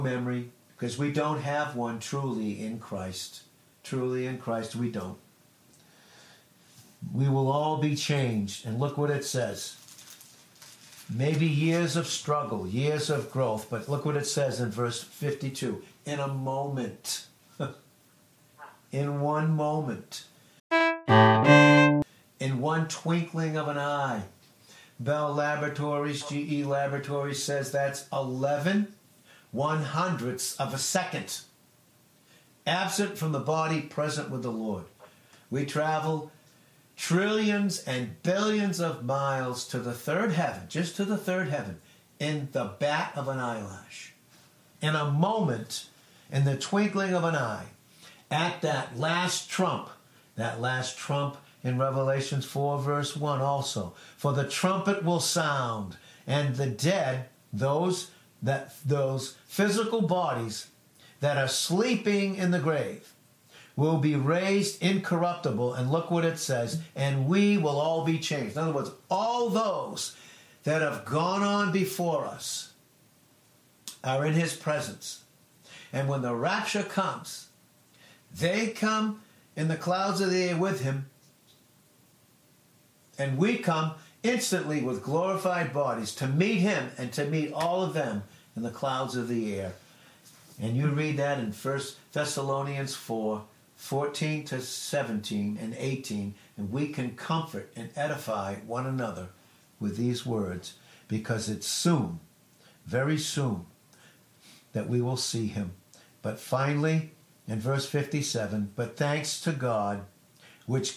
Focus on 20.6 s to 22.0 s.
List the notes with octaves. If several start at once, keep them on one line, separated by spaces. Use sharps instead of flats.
E4
A2 G4
D3 C5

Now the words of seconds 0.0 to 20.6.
memory, because we don't have one truly in Christ. Truly in Christ, we don't we will all be changed. And look what it says. Maybe years of struggle, years of growth, but look what it says in verse 52 in a moment, in one moment,